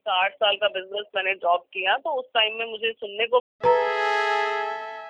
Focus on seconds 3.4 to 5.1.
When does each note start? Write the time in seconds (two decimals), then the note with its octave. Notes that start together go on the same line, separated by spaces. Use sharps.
3.64 G#4 A4 B4 E5 G#5 A#5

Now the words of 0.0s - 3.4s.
का आठ साल का बिज़नेस मैंने जॉब किया तो उस टाइम में मुझे सुनने को